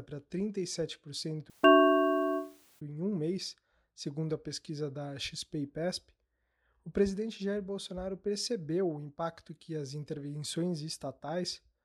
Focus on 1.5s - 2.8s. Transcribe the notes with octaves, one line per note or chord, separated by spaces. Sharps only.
D4 F#4 E5 C#6 G6 F7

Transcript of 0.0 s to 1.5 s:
para 37%